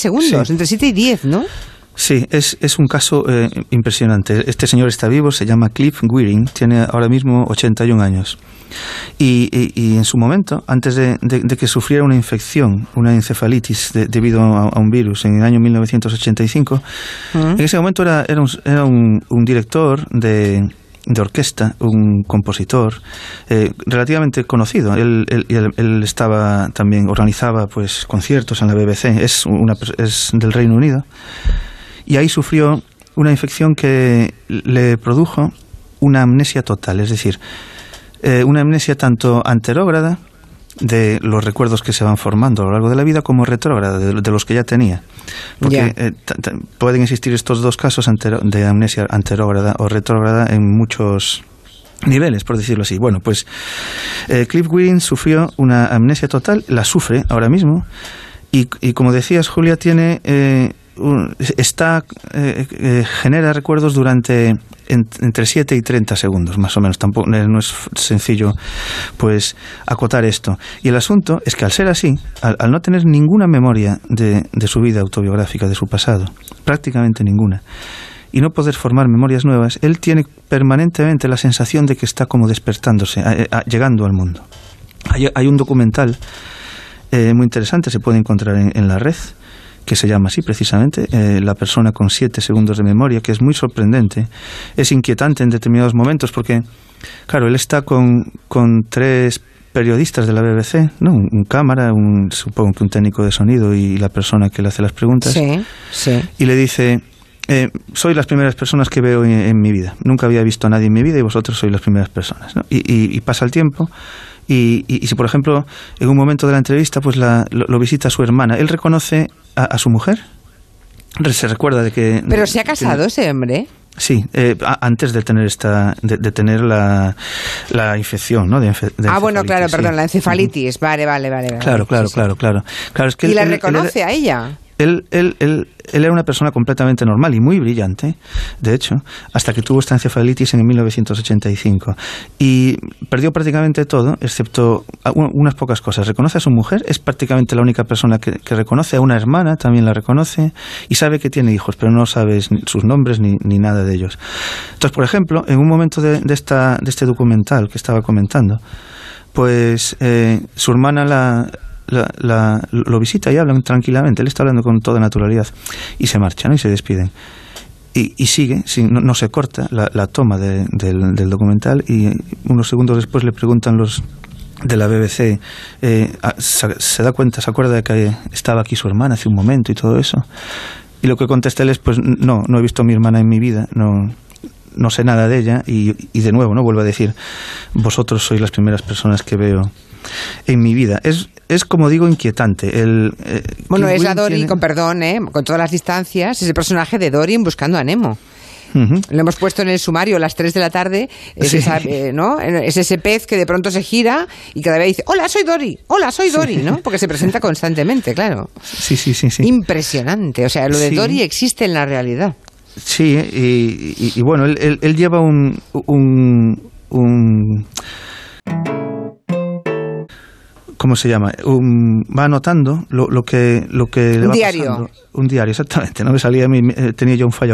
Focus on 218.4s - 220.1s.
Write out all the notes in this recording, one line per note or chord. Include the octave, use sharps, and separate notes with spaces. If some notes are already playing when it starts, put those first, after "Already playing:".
G2 E3
A#2 C#3 G#3 A3 E4
F3 C5
D#2 E4 G4 A4 C#5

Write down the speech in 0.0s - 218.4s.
segundos, entre siete y diez, ¿no? Sí, es, es un caso eh, impresionante. Este señor está vivo, se llama Cliff Wearing, tiene ahora mismo 81 años. Y, y, en su momento, antes de, que sufriera una infección, una encefalitis debido a, un virus en el año 1985, en ese momento era, era, un, era un, director de, de orquesta, un compositor eh, relativamente conocido. Él, él, estaba también organizaba pues conciertos en la BBC. Es una es del Reino Unido y ahí sufrió una infección que le produjo una amnesia total, es decir, eh, una amnesia tanto anterógrada de los recuerdos que se van formando a lo largo de la vida como retrógrada de, los que ya tenía. Porque eh, pueden existir estos dos casos de amnesia anterógrada o retrógrada en muchos niveles, por decirlo así. Bueno, pues eh, Cliff Green sufrió una amnesia total, la sufre ahora mismo, y, como decías, Julia tiene está eh, eh, genera recuerdos durante entre 7 y 30 segundos, más o menos. Tampoco no es sencillo pues acotar esto. Y el asunto es que al ser así, al, no tener ninguna memoria de, de su vida autobiográfica, de su pasado, prácticamente ninguna, y no poder formar memorias nuevas, él tiene permanentemente la sensación de que está como despertándose, llegando al mundo. Hay, un documental eh, muy interesante, se puede encontrar en, la red, que se llama así precisamente, eh, La persona con siete segundos de memoria, que es muy sorprendente, es inquietante en determinados momentos porque, claro, él está con, con tres periodistas de la BBC, ¿no? Un, cámara, un, supongo que un técnico de sonido y la persona que le hace las preguntas. Sí, sí. Y le dice, eh, soy las primeras personas que veo en, mi vida. Nunca había visto a nadie en mi vida y vosotros sois las primeras personas. ¿no? y, pasa el tiempo y, y, si, por ejemplo, en un momento de la entrevista pues la, lo, visita su hermana, él reconoce a, su mujer. Se recuerda de que... ¿Pero se ha casado ese hombre? Sí, eh, antes de tener esta, de, tener la, la, infección, ¿no? De ah, bueno, claro, perdón, la encefalitis. Vale, vale, vale. Claro, claro, claro, claro, claro. ¿Y la reconoce a ella? Él, él, él, él, era una persona completamente normal y muy brillante, de hecho, hasta que tuvo esta encefalitis en 1985. Y perdió prácticamente todo, excepto unas pocas cosas. Reconoce a su mujer, es prácticamente la única persona que, reconoce, a una hermana también la reconoce, y sabe que tiene hijos, pero no sabe sus nombres ni, ni nada de ellos. Entonces, por ejemplo, en un momento de, de, esta, de este documental que estaba comentando, pues eh, su hermana la, la, lo visita y hablan tranquilamente. Él está hablando con toda naturalidad y se marchan y se despiden. Y, sigue, no, se corta la, toma del, documental y unos segundos después le preguntan los de la BBC, eh, se, da cuenta, se acuerda de que estaba aquí su hermana hace un momento y todo eso. Y lo que contesta él es, pues no, no he visto a mi hermana en mi vida, no, no sé nada de ella y, y de nuevo, ¿no? Vuelvo a decir, vosotros sois las primeras personas que veo en mi vida. Es, es como digo, inquietante. El, eh, bueno, es a Dory, con perdón, ¿eh? con todas las distancias, es el personaje de Dory buscando a Nemo. Lo hemos puesto en el sumario a las 3 de la tarde. Es, eh, ¿no? es ese pez que de pronto se gira y cada vez dice, hola, soy Dory, hola, soy Dory, ¿no? Porque se presenta constantemente, claro. Sí, sí, sí. sí. Impresionante. O sea, lo de Dory existe en la realidad. Sí, y, bueno, él, él, lleva un, un